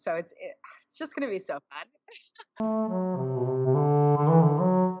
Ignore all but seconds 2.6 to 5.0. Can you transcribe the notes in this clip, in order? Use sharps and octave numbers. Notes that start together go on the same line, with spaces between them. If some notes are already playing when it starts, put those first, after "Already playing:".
Already playing: A3
F#3
C3
B2
C3
C3
D3
D3
E3
D3
F#3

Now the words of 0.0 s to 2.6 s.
So it's it, it's just going to be so fun.